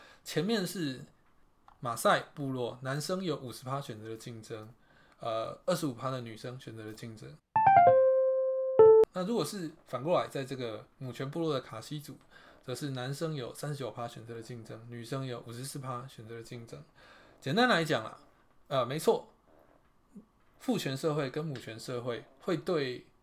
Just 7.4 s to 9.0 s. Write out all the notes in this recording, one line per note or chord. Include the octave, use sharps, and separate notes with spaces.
A5
G5
F5
C5
A4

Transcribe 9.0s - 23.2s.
那如果是反过来，在这个母权部落的卡西族，则是男生有三十九趴选择了竞争，女生有五十四趴选择了竞争。简单来讲啊，呃，没错，父权社会跟母权社会会对